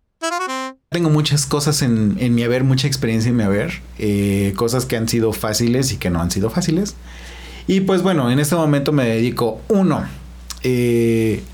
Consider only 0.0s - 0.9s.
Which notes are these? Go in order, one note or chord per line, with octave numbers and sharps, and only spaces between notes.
E4
F4
F#4
C4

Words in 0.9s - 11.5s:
tengo muchas cosas en, en mi haber, mucha experiencia en mi haber. eh, cosas que han sido fáciles y que no han sido fáciles. Y pues bueno, en este momento me dedico, uno, eh,